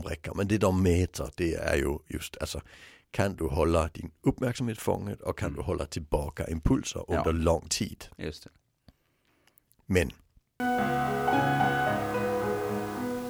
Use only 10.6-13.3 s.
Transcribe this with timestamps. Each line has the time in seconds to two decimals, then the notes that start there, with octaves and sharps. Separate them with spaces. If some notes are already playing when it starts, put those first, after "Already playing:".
Already playing: B3 F#5
10.78 C#2
11.06 G#3
11.27 F#5
11.33 C#3 G#5
11.59 C#2 F#5
11.86 G#2 D#5
12.14 G#2 B4
12.41 G#2 G#4
12.69 G#2
12.96 B3